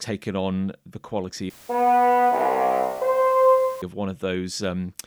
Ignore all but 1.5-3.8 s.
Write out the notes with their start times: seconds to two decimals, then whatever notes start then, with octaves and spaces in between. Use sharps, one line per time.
1.69 B3
2.31 C2
3.02 C5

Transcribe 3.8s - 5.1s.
of one of those um,